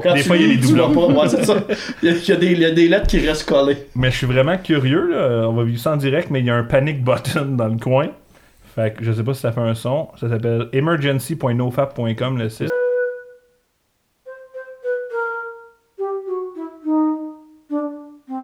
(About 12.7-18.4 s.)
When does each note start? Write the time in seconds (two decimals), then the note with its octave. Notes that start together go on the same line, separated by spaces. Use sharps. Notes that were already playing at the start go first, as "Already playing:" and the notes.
Already playing: B4
14.26 C5
14.54 C5
14.83 B4
15.11 A#4
15.98 G4
16.26 F#4
16.55 E4
16.83 D#4
17.69 D4
18.27 C4